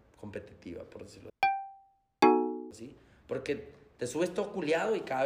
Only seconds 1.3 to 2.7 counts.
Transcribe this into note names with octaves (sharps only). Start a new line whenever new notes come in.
G5
B3 D#4 F#4 A4 G#5